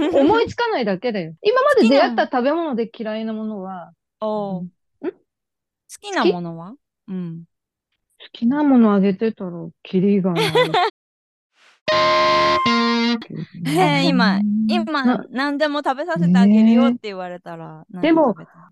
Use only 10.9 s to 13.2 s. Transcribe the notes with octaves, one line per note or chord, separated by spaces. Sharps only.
F4 D#5 C6
A#3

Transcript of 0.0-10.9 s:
思いつかないだけだよ。今まで出会った食べ物で嫌いなものは、おーん好きなものは？うん。好きなものあげてたら、キリがない